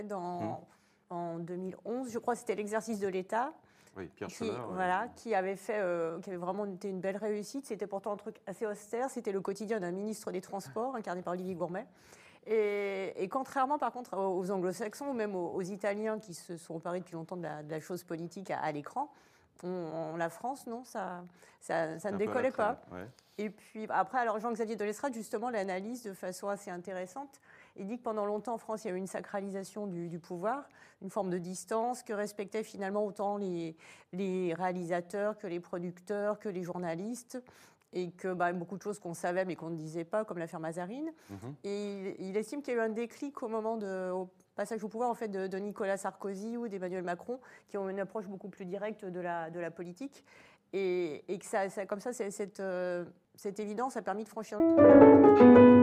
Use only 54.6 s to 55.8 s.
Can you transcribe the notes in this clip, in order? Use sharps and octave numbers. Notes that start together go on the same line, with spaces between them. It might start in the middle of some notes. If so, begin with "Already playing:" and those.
Already playing: E4
D4 D5
B4
C#4 C#5
A4
A4
G#4
B3 B4
B3 B4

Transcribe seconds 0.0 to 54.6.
dans, en 2011. Je crois que c'était l'exercice de l'État. Oui, Pierre Qui, Scholler, ouais. voilà, qui avait fait, euh, qui avait vraiment été une belle réussite. C'était pourtant un truc assez austère. C'était le quotidien d'un ministre des Transports, incarné par Olivier Gourmet. Et, et contrairement, par contre, aux aux anglo-saxons ou même aux, aux Italiens qui se sont emparés depuis longtemps de la, de la chose politique à, à l'écran, on- on- la France, non, ça, ça, ça ne décollait pas. ouais. Et puis après, alors Jean-Xavier de l'Estrade, justement, l'analyse de façon assez intéressante. Il dit que pendant longtemps, en France, il y a eu une sacralisation du, du pouvoir, une forme de distance que respectaient finalement autant les, les réalisateurs que les producteurs, que les journalistes. et que bah, beaucoup de choses qu'on savait mais qu'on ne disait pas, comme l'affaire Mazarine. Mhm. Et il, il estime qu'il y a eu un déclic au moment de, au passage au pouvoir en fait, de, de Nicolas Sarkozy ou d'Emmanuel Macron, qui ont une approche beaucoup plus directe de la, de la politique. Et, et que ça, ça- comme ça, cette, euh, cette évidence a permis de franchir